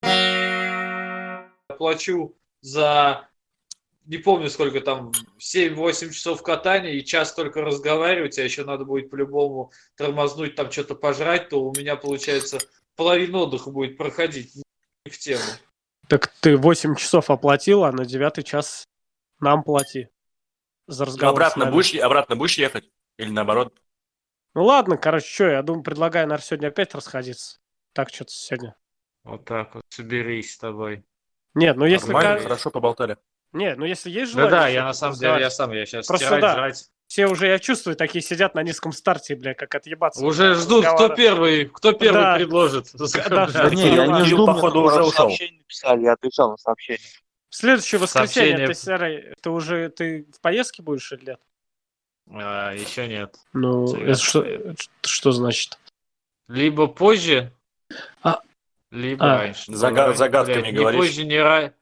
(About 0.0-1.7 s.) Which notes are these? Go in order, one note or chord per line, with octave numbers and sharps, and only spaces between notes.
F#3 A#3